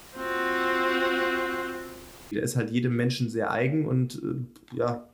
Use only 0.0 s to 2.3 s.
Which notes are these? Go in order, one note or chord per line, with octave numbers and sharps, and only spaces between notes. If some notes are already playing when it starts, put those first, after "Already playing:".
C4 F4 F#4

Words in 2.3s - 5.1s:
Der ist halt jedem Menschen sehr eigen und äh, ja.